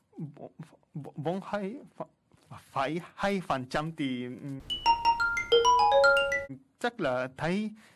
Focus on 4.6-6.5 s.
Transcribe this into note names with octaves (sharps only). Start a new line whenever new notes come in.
F#7
A#5
A#5
F6
C7
A#4
B5
G#5
C#5
F6
F7
B6